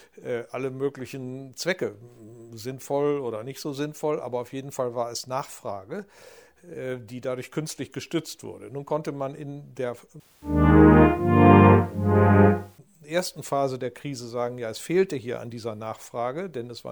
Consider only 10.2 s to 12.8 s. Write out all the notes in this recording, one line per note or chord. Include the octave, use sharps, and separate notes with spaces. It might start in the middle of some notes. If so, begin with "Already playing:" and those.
D#2 D#3 G#3 D4
F4
G2 D3 F3 A#3 F4
G2 F3 G#3